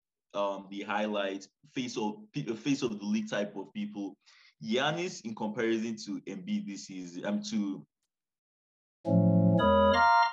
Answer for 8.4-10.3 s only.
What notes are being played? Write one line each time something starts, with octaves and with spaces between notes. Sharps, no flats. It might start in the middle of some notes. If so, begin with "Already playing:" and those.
A2 F3 F#3 A3 C#4
E2 G#3 A#4 C#5 B5 D#6
F5 A#5 C6 D6 F6 A#6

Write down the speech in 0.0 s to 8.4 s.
um the highlights, face of face of the league type of people. Giannis in comparison to Embiid this season, I'm to